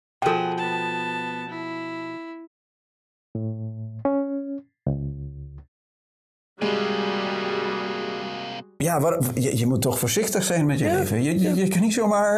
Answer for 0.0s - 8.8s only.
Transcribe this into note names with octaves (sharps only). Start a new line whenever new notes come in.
B2 F3 G#4 A4 G5
B3 A5
E4
A2
C#4
C#2
C3 G3 G#3 A#3 F#4 G#4